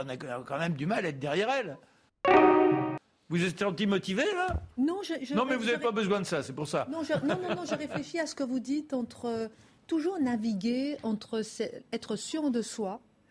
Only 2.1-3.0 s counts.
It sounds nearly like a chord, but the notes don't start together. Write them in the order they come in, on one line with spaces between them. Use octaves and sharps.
C#5 F#4 G4 D#4 D#5